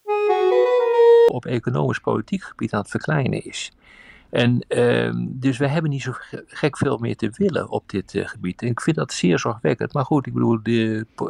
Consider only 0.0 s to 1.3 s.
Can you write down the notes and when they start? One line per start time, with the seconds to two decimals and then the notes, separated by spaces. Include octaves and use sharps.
0.08 G#4
0.29 F#4
0.51 B4
0.66 B4
0.80 A#4
0.93 A#4